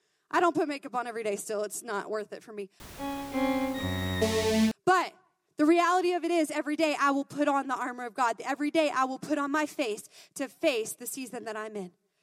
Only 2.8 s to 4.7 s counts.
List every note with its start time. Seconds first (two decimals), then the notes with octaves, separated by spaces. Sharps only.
2.99 C#4
3.31 C4 C#4
3.75 F#2 A#6
4.21 A3